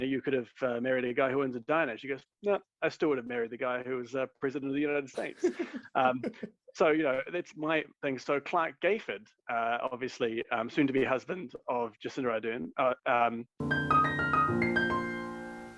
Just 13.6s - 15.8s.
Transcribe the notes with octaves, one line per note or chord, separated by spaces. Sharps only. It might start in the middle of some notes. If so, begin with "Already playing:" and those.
Already playing: F1 D#2 D3
G6
D#6
A#6
F6
D#6
A#1 A#2 F3
C7
G6
C6